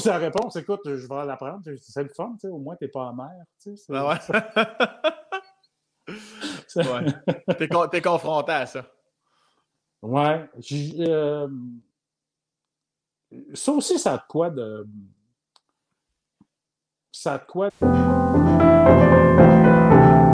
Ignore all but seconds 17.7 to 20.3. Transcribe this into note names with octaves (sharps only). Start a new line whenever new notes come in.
F1 F2 C3 B3
C4
F1 F2 E3 D4
E4
E4
F1 E2 B2 C5
D5
C5
B1 A2 E3 C5
B4
D2 C3 E3 A4